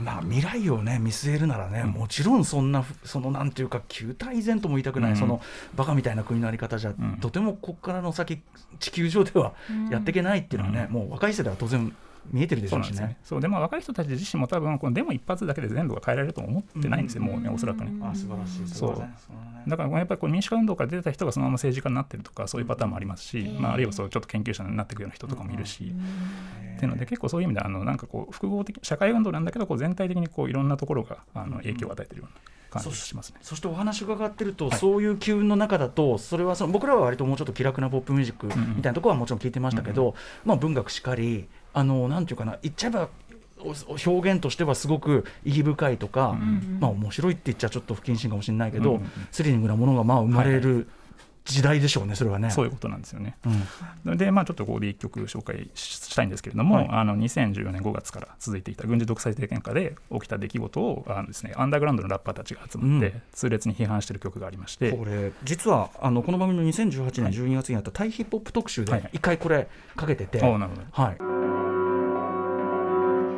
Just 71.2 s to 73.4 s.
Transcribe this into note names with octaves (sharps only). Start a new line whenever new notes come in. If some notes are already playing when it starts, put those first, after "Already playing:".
Already playing: G2 F#3 F#4
C4
G2
F#4
F#3
C4
G2
F#4
F#3
C4
G2
F#4
F#3
C4
G3